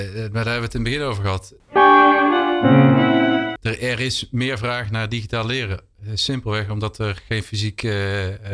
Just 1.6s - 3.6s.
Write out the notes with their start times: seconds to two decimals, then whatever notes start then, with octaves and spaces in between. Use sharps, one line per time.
1.76 D4 G4 G5 G#5 C#6
2.29 F4 F#5
2.63 A#2 C#3 C4 C#4 F#5
2.97 E4 F#5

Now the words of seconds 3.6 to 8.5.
Er, er is meer vraag naar digitaal leren. Simpelweg omdat er geen fysieke